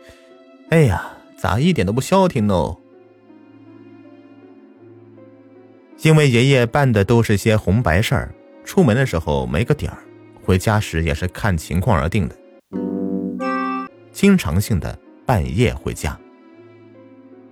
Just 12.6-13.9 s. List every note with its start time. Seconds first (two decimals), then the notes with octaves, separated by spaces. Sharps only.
12.73 G2 F#3 B3
13.41 C4 G4 C#6 E7